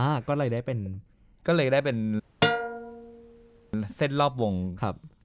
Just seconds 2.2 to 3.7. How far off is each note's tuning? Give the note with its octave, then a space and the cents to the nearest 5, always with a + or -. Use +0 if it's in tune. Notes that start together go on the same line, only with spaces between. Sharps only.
A#3 +0 B4 -35 F5 +25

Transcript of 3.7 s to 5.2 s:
เส้นรอบวงครับ